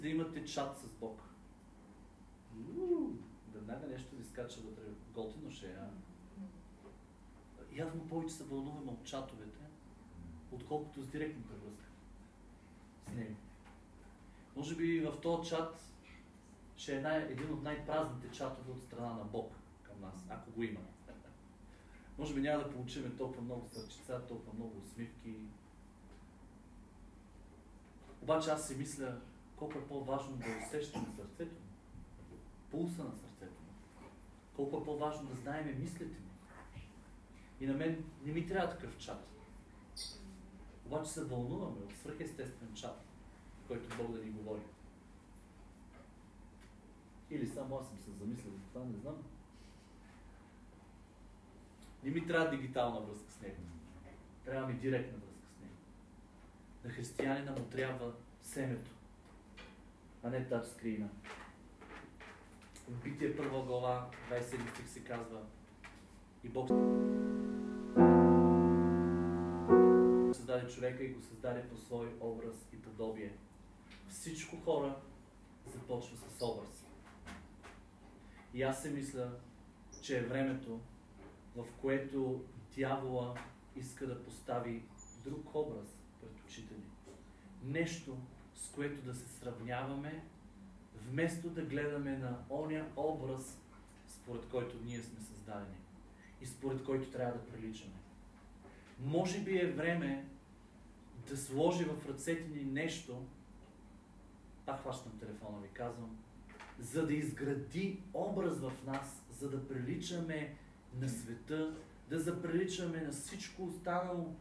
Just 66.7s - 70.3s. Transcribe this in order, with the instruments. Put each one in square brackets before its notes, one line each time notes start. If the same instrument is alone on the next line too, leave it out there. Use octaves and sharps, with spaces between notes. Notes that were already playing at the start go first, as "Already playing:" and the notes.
Already playing: [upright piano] G#3 B3 F#4 B4
F2 F3 B3
F#3 B3 F#4 A#4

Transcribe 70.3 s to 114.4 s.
създаде човека и го създаде по свой образ и подобие. Всичко хора започва с образ. И аз се мисля, че е времето, в което дявола иска да постави друг образ пред очите ни. Нещо, с което да се сравняваме, вместо да гледаме на оня образ, според който ние сме създадени и според който трябва да приличаме. Може би е време да сложи в ръцете ни нещо, пак хващам телефона ви, казвам, за да изгради образ в нас, за да приличаме на света, да заприличаме на всичко останало